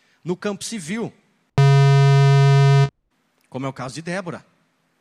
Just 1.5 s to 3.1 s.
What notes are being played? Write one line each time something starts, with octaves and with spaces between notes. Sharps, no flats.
C#3